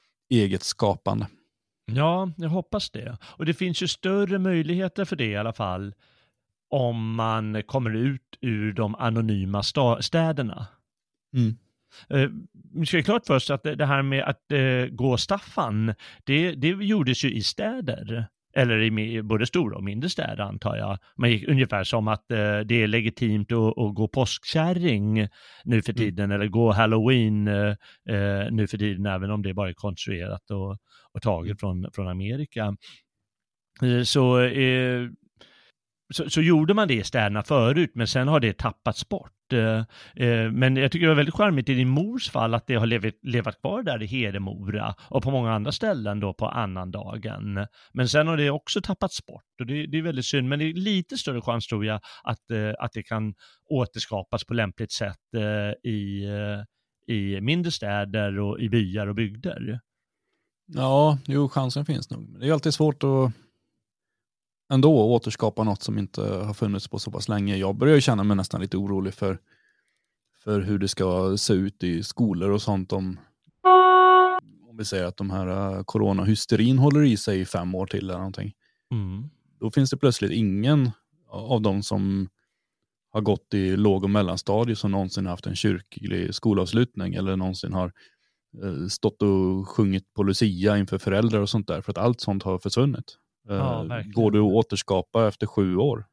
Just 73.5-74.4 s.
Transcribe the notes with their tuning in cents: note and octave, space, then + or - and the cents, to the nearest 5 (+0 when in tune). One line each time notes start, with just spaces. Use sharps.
F#4 +0